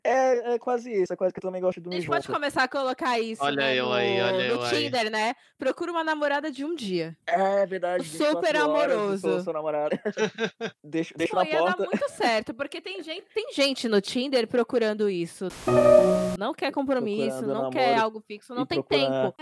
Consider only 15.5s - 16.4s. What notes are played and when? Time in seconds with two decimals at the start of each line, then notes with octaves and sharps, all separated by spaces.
15.67 B2 D#5
15.76 D5
15.86 D#5
15.98 F#3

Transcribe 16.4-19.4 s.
Não quer compromisso, Procurando não quer algo fixo, não tem procurar- tempo.